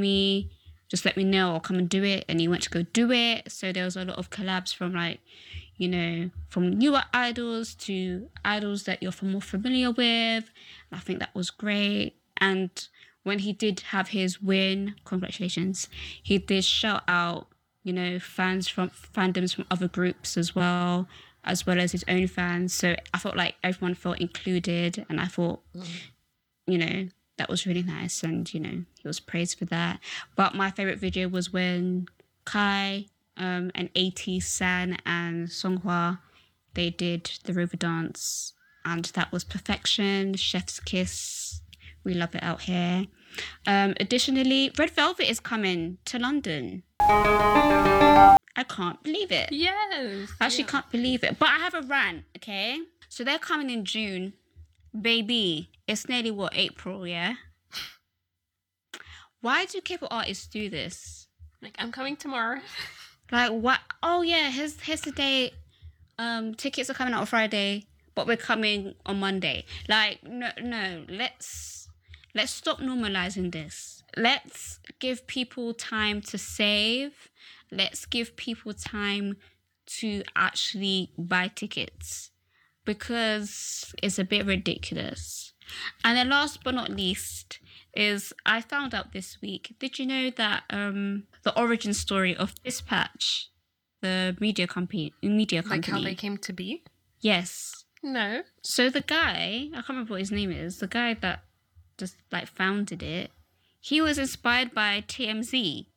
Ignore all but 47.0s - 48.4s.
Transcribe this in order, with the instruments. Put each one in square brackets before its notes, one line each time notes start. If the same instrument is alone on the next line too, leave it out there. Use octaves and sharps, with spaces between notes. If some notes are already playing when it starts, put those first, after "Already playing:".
Already playing: [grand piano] G#5
[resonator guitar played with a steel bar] G#3
G#3
G#3
D4
G3
G3
D4
[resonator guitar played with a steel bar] G3 [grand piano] G5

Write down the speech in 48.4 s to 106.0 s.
I can't believe it. Yes. I actually can't believe it but i have a rant okay? So they're coming in june. Baby it's nearly what april yeah? Why do k-pop artists do this? Like I'm coming tomorrow. like what? Oh yeah, here's here's the date. Um, tickets are coming out on Friday, but we're coming on Monday. Like no, no. Let's let's stop normalizing this. Let's give people time to save. Let's give people time to actually buy tickets because it's a bit ridiculous. And then last but not least is I found out this week. Did you know that um the origin story of Dispatch, the media company media company? Like how they came to be. yes. No. So the guy, I can't remember what his name is, the guy that just like founded it, he was inspired by TMZ